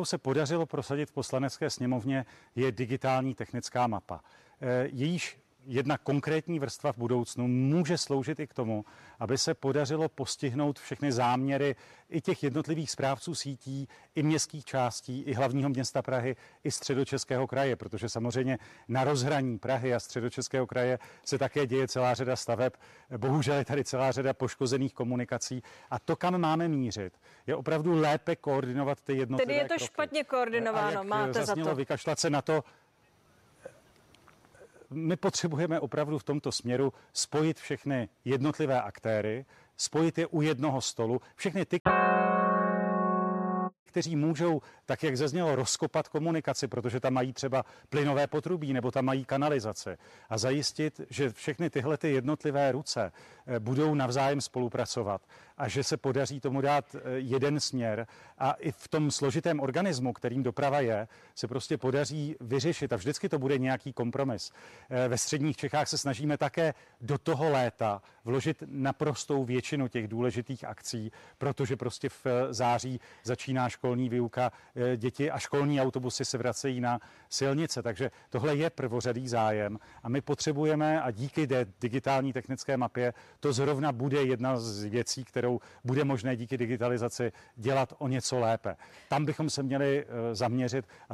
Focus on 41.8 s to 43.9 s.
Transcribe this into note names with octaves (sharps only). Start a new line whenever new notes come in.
F#3 G#3 F#4 C5